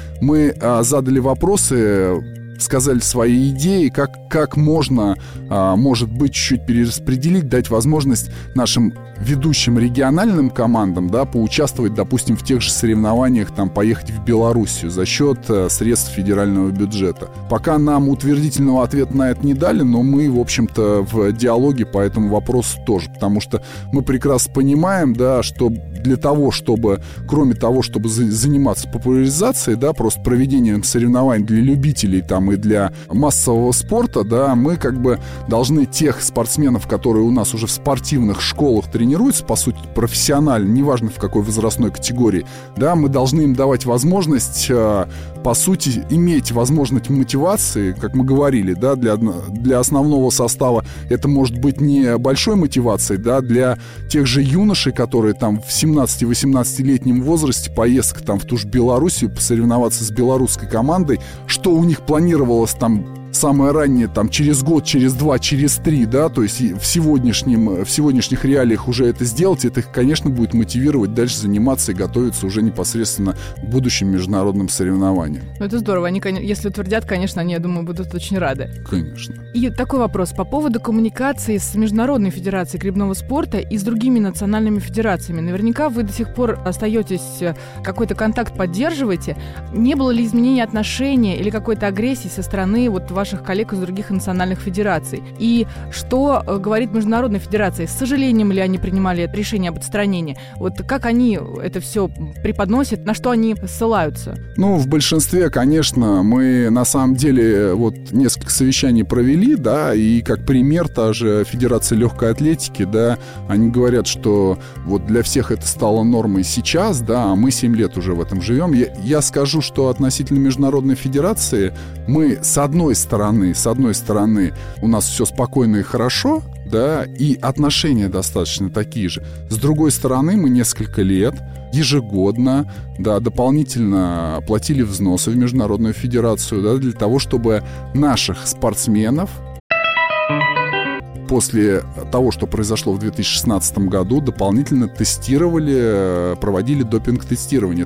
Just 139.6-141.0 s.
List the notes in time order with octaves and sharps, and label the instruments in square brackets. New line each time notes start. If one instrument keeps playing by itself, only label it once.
[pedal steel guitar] E5
E5
B5
D#5
D3
B5
B4
G4
C#4